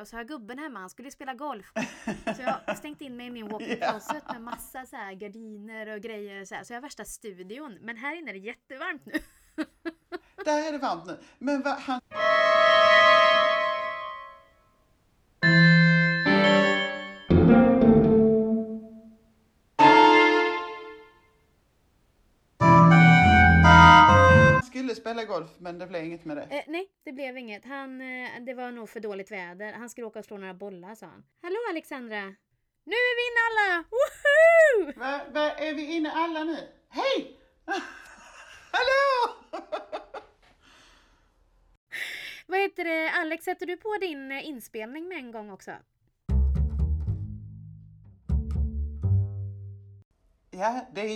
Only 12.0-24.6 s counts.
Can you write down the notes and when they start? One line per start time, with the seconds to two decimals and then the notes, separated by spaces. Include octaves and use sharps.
12.14 C#5 D#5 E5 C6 C#6
15.43 E3 C5 A6
16.26 G3 D4 A4
16.44 C#5 G7
17.30 E1 B1 F2
17.48 A#3 C4
17.81 D1 D#2 A3
18.04 A3
19.79 D#4 F4 A4 C#5 A5
22.61 B2 E3 C#4 E4 D5
22.91 F#5 G5
23.21 A1 E2 G#3
23.64 D#4 F5 B5
24.08 F#2 C5
24.29 E1 A2 D3